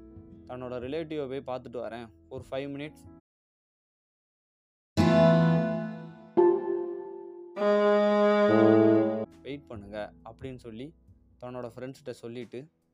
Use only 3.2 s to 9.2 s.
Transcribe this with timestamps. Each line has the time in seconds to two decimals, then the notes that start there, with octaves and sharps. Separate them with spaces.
4.97 E3 A3 B3 F4
6.37 F4 G4 A5
7.58 G#3
8.49 A2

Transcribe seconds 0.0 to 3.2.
தன்னோட ரிலேட்டிவை போய் பார்த்துட்டு வரேன். ஒரு ஃபைவ் மினிட்ஸ்